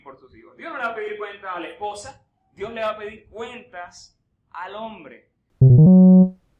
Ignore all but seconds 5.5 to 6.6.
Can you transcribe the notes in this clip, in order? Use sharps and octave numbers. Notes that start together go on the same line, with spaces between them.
C3
B2
D#3
F#3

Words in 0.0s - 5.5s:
por tus hijos. Dios no le va a pedir cuenta a la esposa, Dios le va a pedir cuentas al hombre,